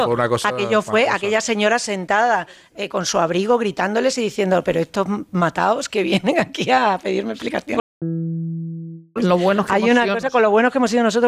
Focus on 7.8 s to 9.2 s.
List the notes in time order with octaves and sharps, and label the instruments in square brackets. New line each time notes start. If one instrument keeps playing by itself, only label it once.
[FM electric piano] E3